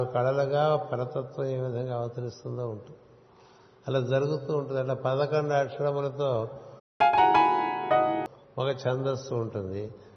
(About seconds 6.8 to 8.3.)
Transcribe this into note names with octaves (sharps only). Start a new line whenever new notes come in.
F5 G#5
G#5
F#5 A#5
G#5 B5
D#5 F#5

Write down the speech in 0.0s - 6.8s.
కళలుగా పరతత్వం ఏ విధంగా అవతరిస్తుందో ఉంటుంది. అలా జరుగుతూ ఉంటుంది. అట్లా పదకొండు అక్షరములతో